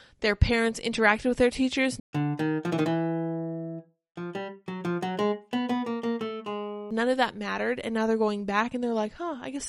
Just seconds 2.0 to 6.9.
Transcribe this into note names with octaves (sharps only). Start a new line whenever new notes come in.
D3
D#3
F3
E3
D#3
E3
F3
G3
F#3
F3
F#3
G#3
B3
B3
A#3
A#3
A3
G#3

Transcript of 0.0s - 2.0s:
their parents interacted with their teachers.